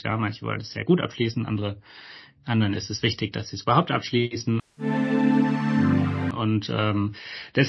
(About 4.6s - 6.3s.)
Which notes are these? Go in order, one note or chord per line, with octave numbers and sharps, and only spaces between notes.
D3 A3 C4 A5
G2 D3 F3 C4